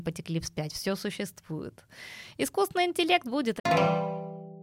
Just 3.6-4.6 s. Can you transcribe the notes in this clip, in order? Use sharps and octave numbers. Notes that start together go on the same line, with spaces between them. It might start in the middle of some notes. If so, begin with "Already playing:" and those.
F4
E3
G3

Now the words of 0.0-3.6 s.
потекли вспять. Все существует. Искусственный интеллект будет